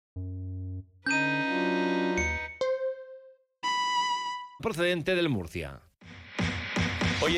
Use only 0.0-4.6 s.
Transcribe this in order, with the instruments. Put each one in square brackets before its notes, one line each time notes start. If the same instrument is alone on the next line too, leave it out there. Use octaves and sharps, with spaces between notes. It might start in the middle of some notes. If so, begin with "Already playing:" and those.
[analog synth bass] F#2
[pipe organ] D3 [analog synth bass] C#4 [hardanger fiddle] D#4 B4 [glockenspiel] G6 D#7
[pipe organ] F#3 D4 F4
[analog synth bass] D#2 [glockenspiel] C#7
[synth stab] C5
[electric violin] B5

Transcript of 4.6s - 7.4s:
procedente del Murcia. Hoy